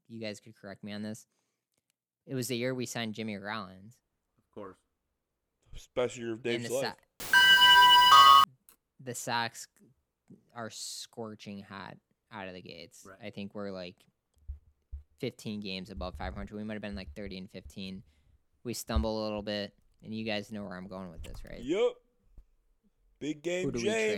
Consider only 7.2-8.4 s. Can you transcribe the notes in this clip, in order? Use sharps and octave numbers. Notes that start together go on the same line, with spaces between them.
B5 G6
C#6 D#6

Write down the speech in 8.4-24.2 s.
So- the Sox are scorching hot out of the gates. Right. I think we're like 15 games above 500. We might have been like 30 and 15. We stumble a little bit, and you guys know where I'm going with this, right? Yep. Big game Who do we trade?